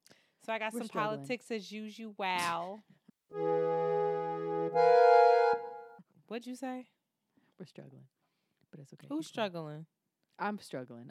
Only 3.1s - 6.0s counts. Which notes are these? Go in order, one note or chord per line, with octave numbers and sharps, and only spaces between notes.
E3 G#4
A#4 B4 F5 G#5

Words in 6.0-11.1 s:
What'd you say? We're struggling, but it's okay. Who's struggling? I'm struggling.